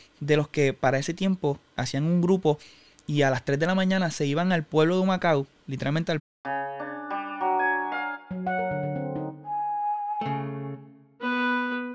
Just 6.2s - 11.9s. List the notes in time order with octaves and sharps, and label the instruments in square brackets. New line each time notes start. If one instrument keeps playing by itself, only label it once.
[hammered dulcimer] C#3
D4
G3
F#3
G#5
F5
[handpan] F#3
F#5
A#4
D3
D3
C4
D#4
[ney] G#5
[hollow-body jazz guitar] C#3 A3
[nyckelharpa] B3 B4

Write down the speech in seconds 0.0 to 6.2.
de los que para ese tiempo hacían un grupo y a las 3 de la mañana se iban al pueblo de Humacao, literalmente al